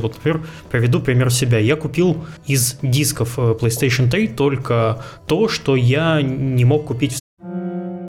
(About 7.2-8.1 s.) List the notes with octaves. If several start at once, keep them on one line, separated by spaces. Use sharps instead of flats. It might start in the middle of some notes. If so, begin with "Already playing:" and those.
F3 F#3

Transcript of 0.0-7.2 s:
Вот, например, приведу пример себя. Я купил из дисков э, PlayStation 3 только то, что я не мог купить в